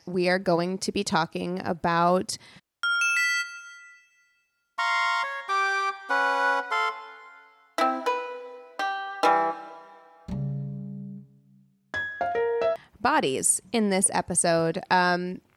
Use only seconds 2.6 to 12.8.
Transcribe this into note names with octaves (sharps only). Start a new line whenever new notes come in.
F6
E7
B6
F5 A#5 C6 C#6
C#5
G4 G5 D6
C#4 B4 F#5
A4 F5 C6
C4 E4
B4
G4
E3 G3
C#3 G3
G#6
F5
A#4
E5